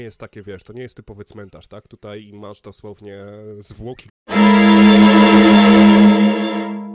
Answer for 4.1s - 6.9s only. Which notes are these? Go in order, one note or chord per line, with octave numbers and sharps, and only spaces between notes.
G#3 E4 A4 A#4 C#5 F5